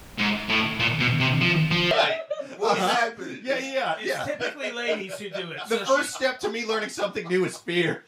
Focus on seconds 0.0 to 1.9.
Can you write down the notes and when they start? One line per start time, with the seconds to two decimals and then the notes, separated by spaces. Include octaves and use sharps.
0.18 G#2
0.49 A2
0.80 A#2
1.00 B2
1.20 C3
1.41 F3
1.71 F3